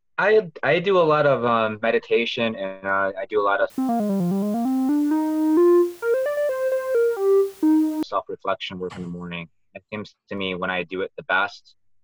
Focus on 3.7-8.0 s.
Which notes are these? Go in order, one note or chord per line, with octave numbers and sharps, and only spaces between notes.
C4
A#3
G#3
G3
F3
G3
G#3
A#3
C4
D4
D#4
F4
A#4
C5
D5
D5
C5
C5
A#4
G4
D#4